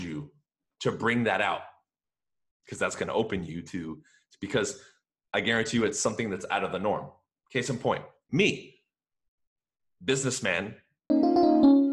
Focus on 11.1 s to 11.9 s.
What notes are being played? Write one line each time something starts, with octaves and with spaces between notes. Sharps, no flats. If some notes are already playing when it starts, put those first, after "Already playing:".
Already playing: A#3 C#4 D#4
F4
F4
D#4
C#4